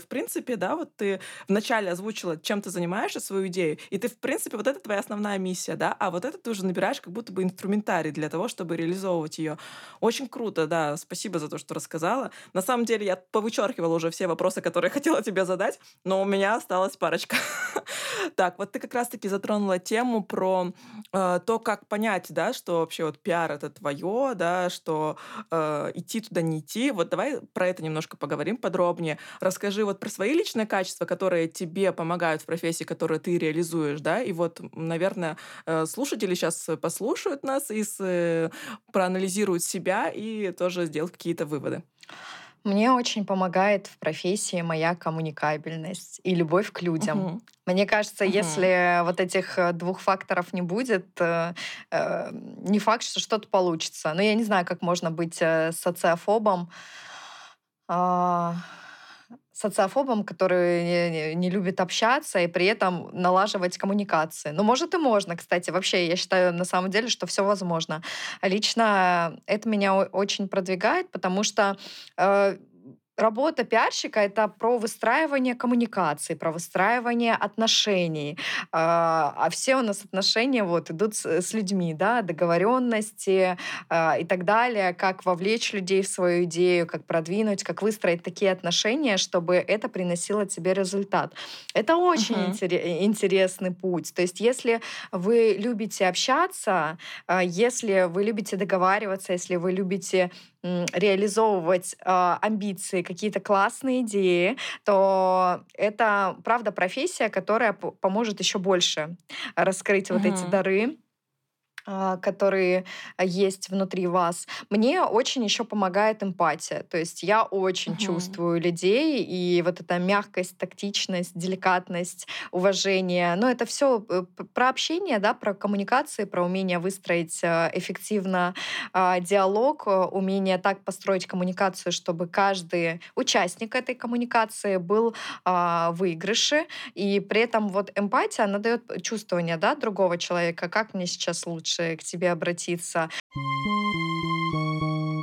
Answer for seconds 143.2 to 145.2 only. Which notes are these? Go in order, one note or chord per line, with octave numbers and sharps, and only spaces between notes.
C#3 C6
G#3
E3
E3
D#3 C#6
D#3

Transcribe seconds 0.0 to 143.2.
В принципе, да, вот ты вначале озвучила, чем ты занимаешься, свою идею, и ты, в принципе, вот это твоя основная миссия, да, а вот это ты уже набираешь как будто бы инструментарий для того, чтобы реализовывать ее. Очень круто, да, спасибо за то, что рассказала. На самом деле я повычеркивала уже все вопросы, которые хотела тебе задать, но у меня осталась парочка. Так, вот ты как раз-таки затронула тему про э, то, как понять, да, что вообще вот пиар это твое, да, что э, идти туда не идти. Вот давай про это немножко поговорим подробнее. Расскажи вот про свои личные качества, которые тебе помогают в профессии, которую ты реализуешь, да, и вот, наверное, э, слушатели сейчас послушают нас и с, э, проанализируют себя и тоже сделать какие-то выводы. Мне очень помогает в профессии моя коммуникабельность и любовь к людям. Угу. Мне кажется, угу. если вот этих э, двух факторов не будет, э, э, не факт, что что-то получится. Но я не знаю, как можно быть социофобом. Социофобом, который не, не любит общаться и при этом налаживать коммуникации. Ну, может и можно, кстати. Вообще, я считаю на самом деле, что все возможно. Лично это меня очень продвигает, потому что э, работа пиарщика— это про выстраивание коммуникации, про выстраивание отношений. А, а все у нас отношения вот идут с, людьми, да, договоренности а, и так далее, как вовлечь людей в свою идею, как продвинуть, как выстроить такие отношения, чтобы это приносило тебе результат. Это очень uh-huh. интерес, интересный путь. То есть если вы любите общаться, а, если вы любите договариваться, если вы любите реализовывать э, амбиции, какие-то классные идеи, то это, правда, профессия, которая поможет еще больше раскрыть угу. вот эти дары а, которые есть внутри вас. Мне очень еще помогает эмпатия. То есть я очень угу. чувствую людей, и вот эта мягкость, тактичность, деликатность, уважение. Но это все э, про общение, да, про коммуникации, про умение выстроить э, эффективно а, диалог, умение так построить коммуникацию, чтобы каждый участник этой коммуникации был а, в выигрыше. И при этом вот эмпатия, она дает чувствование да, другого человека, как мне сейчас лучше лучше к тебе обратиться.